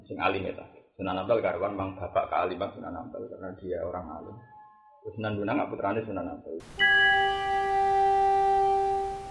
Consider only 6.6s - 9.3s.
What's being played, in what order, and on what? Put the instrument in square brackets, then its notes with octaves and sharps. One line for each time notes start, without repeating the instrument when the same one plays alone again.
[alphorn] G4 [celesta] G#6 B6 F#7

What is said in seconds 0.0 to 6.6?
Sing alim itu. Sunan Ampel karwan memang bapak kealiman Sunan Ampel karena dia orang alim. Terus Sunan Bonang nggak putrane Sunan Ampel.